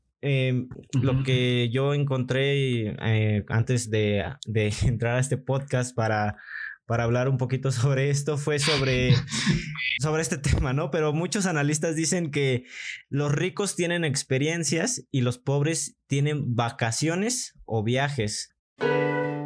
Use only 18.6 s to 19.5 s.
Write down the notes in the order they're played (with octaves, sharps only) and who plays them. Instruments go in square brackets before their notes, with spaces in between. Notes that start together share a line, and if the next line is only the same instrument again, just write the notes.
[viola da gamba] D3 [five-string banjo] B3 G#4 A#4 [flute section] B4